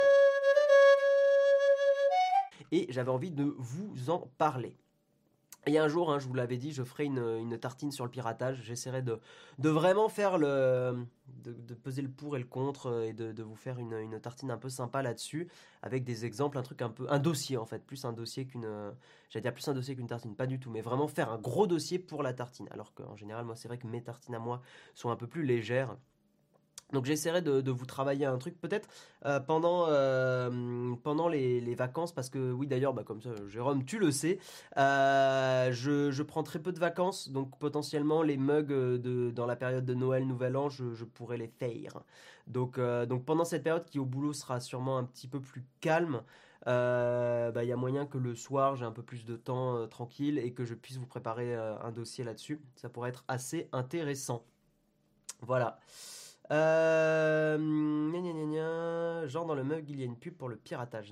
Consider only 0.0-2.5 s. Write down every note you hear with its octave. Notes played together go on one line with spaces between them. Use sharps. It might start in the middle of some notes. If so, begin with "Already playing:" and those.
Already playing: C#5
C#5
D5
C#5
C#5
F#5
G5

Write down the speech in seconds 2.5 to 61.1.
et j'avais envie de vous en parler. A un jour, hein, je vous l'avais dit, je ferai une, tartine sur le piratage. J'essaierai de, vraiment faire le. De, peser le pour et le contre euh, et de, vous faire une, tartine un peu sympa là-dessus avec des exemples, un truc un peu. Un dossier en fait, plus un dossier qu'une. J'allais dire plus un dossier qu'une tartine, pas du tout, mais vraiment faire un gros dossier pour la tartine. Alors qu'en général, moi, c'est vrai que mes tartines à moi sont un peu plus légères. Donc j'essaierai de, vous travailler un truc peut-être euh, pendant, euh, pendant les, vacances parce que oui d'ailleurs bah, comme ça Jérôme tu le sais euh, je, prends très peu de vacances donc potentiellement les mugs de, dans la période de Noël Nouvel An je, pourrais les faire. Donc, donc pendant cette période qui au boulot sera sûrement un petit peu plus calme bah, il y a moyen que le soir j'ai un peu plus de temps tranquille et que je puisse vous préparer un dossier là-dessus. Ça pourrait être assez intéressant. Voilà euh, genre dans le mug, il y a une pub pour le piratage.